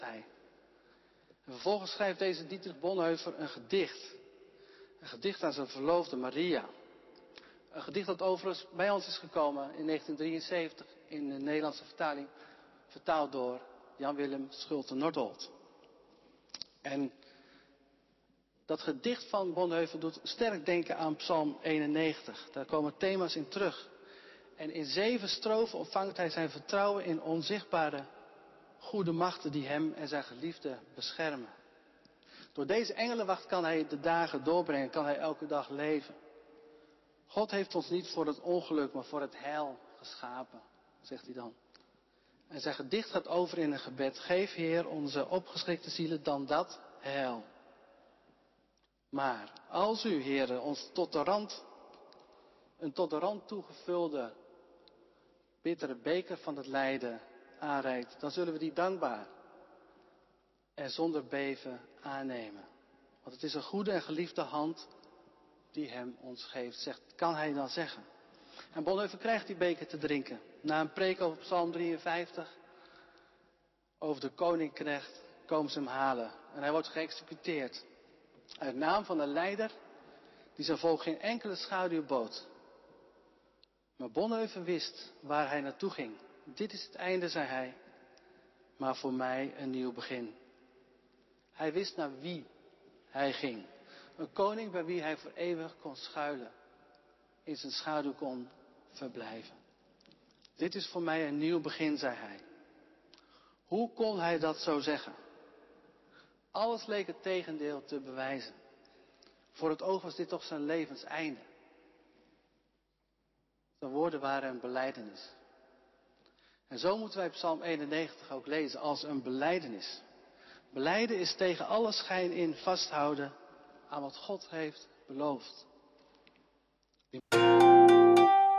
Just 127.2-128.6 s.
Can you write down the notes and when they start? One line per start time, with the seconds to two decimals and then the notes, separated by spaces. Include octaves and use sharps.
127.32 A#2 F3 C4 F4 A#4
127.60 G4
127.88 G4
128.17 G4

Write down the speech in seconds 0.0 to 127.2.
hij. En vervolgens schrijft deze Dietrich Bonhoeffer een gedicht. Een gedicht aan zijn verloofde Maria. Een gedicht dat overigens bij ons is gekomen in 1973 in de Nederlandse vertaling, vertaald door Jan-Willem Schulte-Nordholt. En dat gedicht van Bonhoeffer doet sterk denken aan Psalm 91. Daar komen thema's in terug. En in zeven strofen ontvangt hij zijn vertrouwen in onzichtbare goede machten die hem en zijn geliefde beschermen. Door deze engelenwacht kan hij de dagen doorbrengen, kan hij elke dag leven. God heeft ons niet voor het ongeluk, maar voor het heil geschapen, zegt hij dan. En zijn gedicht gaat over in een gebed. Geef Heer onze opgeschrikte zielen dan dat heil. Maar als u, Heer, ons tot de rand, een tot de rand toegevulde bittere beker van het lijden aanreikt, dan zullen we die dankbaar en zonder beven aannemen. Want het is een goede en geliefde hand die hem ons geeft, zegt, kan hij dan zeggen. En Bonhoeffer krijgt die beker te drinken. Na een preek over Psalm 53 over de koninkrecht komen ze hem halen. En hij wordt geëxecuteerd. Uit naam van een leider die zijn volk geen enkele schaduw bood. Maar Bonhoeffer wist waar hij naartoe ging. Dit is het einde, zei hij, maar voor mij een nieuw begin. Hij wist naar wie hij ging. Een koning bij wie hij voor eeuwig kon schuilen. In zijn schaduw kon verblijven. Dit is voor mij een nieuw begin, zei hij. Hoe kon hij dat zo zeggen? Alles leek het tegendeel te bewijzen. Voor het oog was dit toch zijn levenseinde. De woorden waren een beleidenis. En zo moeten wij Psalm 91 ook lezen als een beleidenis. Beleiden is tegen alle schijn in vasthouden aan wat God heeft beloofd. Die